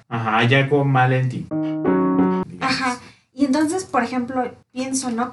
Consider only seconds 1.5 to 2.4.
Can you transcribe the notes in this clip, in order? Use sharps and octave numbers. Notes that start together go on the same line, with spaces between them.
D#3
F#3 C#4 F#4
F#3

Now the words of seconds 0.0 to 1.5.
Ajá, hay algo mal en ti.